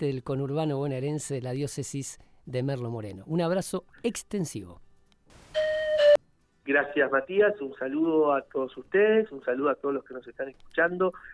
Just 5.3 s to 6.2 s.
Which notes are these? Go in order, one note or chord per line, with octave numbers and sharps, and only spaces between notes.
D#5
D5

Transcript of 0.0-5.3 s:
del conurbano bonaerense de la diócesis de Merlo Moreno. Un abrazo extensivo.